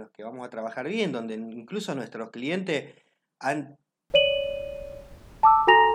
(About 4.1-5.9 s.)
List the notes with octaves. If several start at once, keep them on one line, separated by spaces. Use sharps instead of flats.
C#5 D5 D#7 F#7
A5 D6 E6
F#4 A4 G#5 A#5 A#6 F7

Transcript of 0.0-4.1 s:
los que vamos a trabajar bien, donde incluso nuestros clientes han